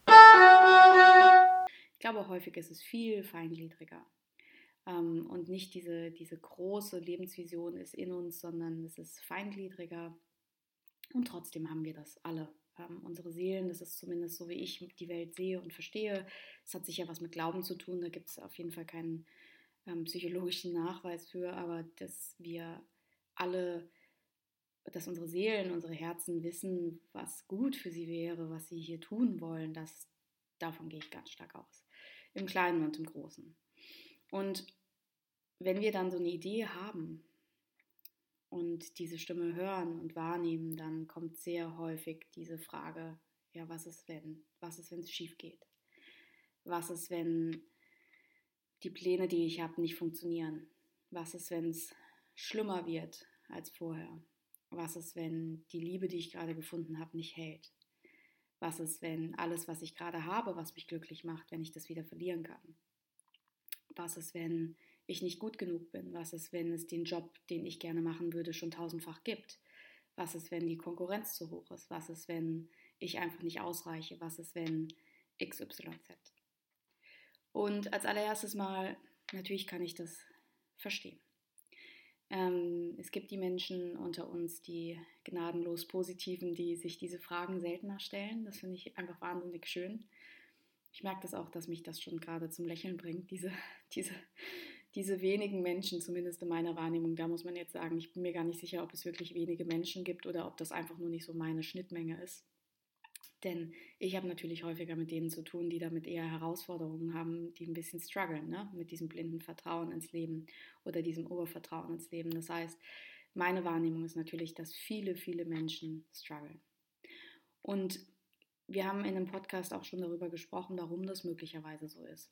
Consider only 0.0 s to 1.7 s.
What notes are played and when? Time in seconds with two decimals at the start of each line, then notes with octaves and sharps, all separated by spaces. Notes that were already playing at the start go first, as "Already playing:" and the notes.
0.08 A4
0.36 F#4
0.64 F#4
0.94 F#4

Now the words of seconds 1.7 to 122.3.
Ich glaube, häufig ist es viel feingliedriger. Ähm, und nicht diese, diese große Lebensvision ist in uns, sondern es ist feingliedriger. Und trotzdem haben wir das alle ähm, unsere Seelen, das ist zumindest so, wie ich die Welt sehe und verstehe. Es hat sicher was mit Glauben zu tun, da gibt es auf jeden Fall keinen ähm, psychologischen Nachweis für, aber dass wir alle, dass unsere Seelen, unsere Herzen wissen, was gut für sie wäre, was sie hier tun wollen, das, davon gehe ich ganz stark aus. Im Kleinen und im Großen. Und wenn wir dann so eine Idee haben, und diese Stimme hören und wahrnehmen, dann kommt sehr häufig diese Frage, ja, was ist wenn? Was ist, wenn es schief geht? Was ist, wenn die Pläne, die ich habe, nicht funktionieren? Was ist, wenn es schlimmer wird als vorher? Was ist, wenn die Liebe, die ich gerade gefunden habe, nicht hält? Was ist, wenn alles, was ich gerade habe, was mich glücklich macht, wenn ich das wieder verlieren kann? Was ist, wenn ich nicht gut genug bin? Was ist, wenn es den Job, den ich gerne machen würde, schon tausendfach gibt? Was ist, wenn die Konkurrenz zu hoch ist? Was ist, wenn ich einfach nicht ausreiche? Was ist, wenn XYZ? Und als allererstes mal, natürlich kann ich das verstehen. Ähm, es gibt die Menschen unter uns, die gnadenlos Positiven, die sich diese Fragen seltener stellen. Das finde ich einfach wahnsinnig schön. Ich merke das auch, dass mich das schon gerade zum Lächeln bringt, diese, diese diese wenigen Menschen, zumindest in meiner Wahrnehmung, da muss man jetzt sagen, ich bin mir gar nicht sicher, ob es wirklich wenige Menschen gibt oder ob das einfach nur nicht so meine Schnittmenge ist. Denn ich habe natürlich häufiger mit denen zu tun, die damit eher Herausforderungen haben, die ein bisschen strugglen, ne? mit diesem blinden Vertrauen ins Leben oder diesem Obervertrauen ins Leben. Das heißt, meine Wahrnehmung ist natürlich, dass viele, viele Menschen strugglen. Und wir haben in dem Podcast auch schon darüber gesprochen, warum das möglicherweise so ist.